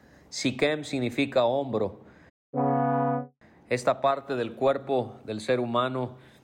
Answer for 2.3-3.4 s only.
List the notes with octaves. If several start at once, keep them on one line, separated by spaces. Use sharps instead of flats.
C#3 B3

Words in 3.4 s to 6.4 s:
esta parte del cuerpo del ser humano,